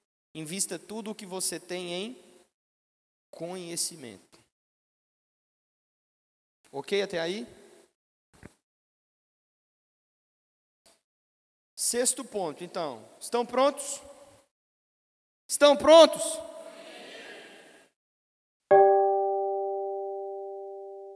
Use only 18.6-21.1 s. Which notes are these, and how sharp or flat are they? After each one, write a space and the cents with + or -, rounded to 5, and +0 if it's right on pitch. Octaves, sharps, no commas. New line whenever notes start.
G4 +0 D5 +15 G5 +0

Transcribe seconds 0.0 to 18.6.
invista tudo o que você tem em conhecimento. Ok até aí? Sexto ponto, então. Estão prontos? Estão prontos?